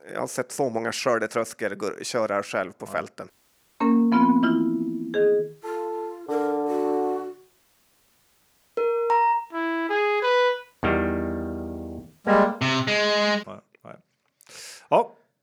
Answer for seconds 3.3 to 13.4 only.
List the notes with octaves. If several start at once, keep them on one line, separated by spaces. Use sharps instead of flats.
A#3 C#4 A#4
F3 B3 C4 F4
E3 E4 F4
D#3 G#4
F4 A4
D3 A#4
F#4
A#4
A#5
E4
G#4
B4
E2 D#3 G3
G3 G#3 A#3
C3
G#3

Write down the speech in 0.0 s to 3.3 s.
jag har sett så många skördetröskor köra själv på fälten.